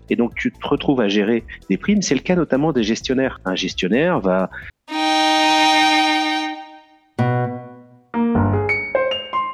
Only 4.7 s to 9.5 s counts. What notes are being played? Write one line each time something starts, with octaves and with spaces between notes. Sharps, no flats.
D#4 G5
B2
A#3
G1
G#4
C#7
C5
F7
C6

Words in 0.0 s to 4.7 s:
Et donc tu te retrouves à gérer des primes. C'est le cas notamment des gestionnaires. Un gestionnaire va,